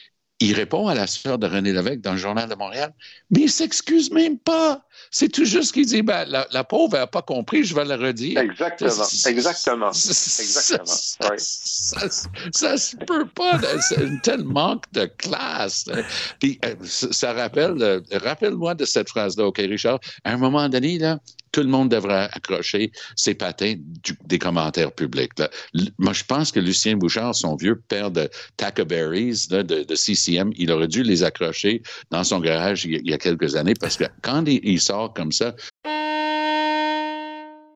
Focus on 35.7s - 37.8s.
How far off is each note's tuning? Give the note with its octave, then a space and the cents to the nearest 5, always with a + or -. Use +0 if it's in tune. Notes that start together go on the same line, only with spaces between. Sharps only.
D#4 -25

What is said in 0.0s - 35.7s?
il répond à la sœur de René Lévesque dans le Journal de Montréal, mais il s'excuse même pas. C'est tout juste qu'il dit, ben, la, pauvre n'a pas compris, je vais la redire. Exactement, exactement, exactement. Ça, se peut pas, c'est un tel manque de classe. Puis, euh, ça rappelle, euh, rappelle-moi de cette phrase-là, OK, Richard, à un moment donné, là, tout le monde devrait accrocher ses patins des commentaires publics. Moi, je pense que Lucien Bouchard, son vieux père de Tackleberries, de, CCM, il aurait dû les accrocher dans son garage il, y a quelques années parce que quand il, sort comme ça,